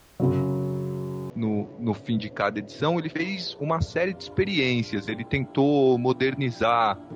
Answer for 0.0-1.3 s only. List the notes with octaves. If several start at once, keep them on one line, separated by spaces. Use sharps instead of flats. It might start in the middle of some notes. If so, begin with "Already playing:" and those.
F#2 C#3 F#3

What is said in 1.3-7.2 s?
no, no fim de cada edição. Ele fez uma série de experiências, ele tentou modernizar